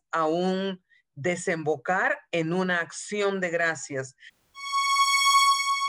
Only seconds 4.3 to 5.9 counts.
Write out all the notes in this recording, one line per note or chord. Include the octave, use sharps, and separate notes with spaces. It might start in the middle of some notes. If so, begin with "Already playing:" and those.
C#6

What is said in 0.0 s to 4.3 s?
a un desembocar en una acción de gracias.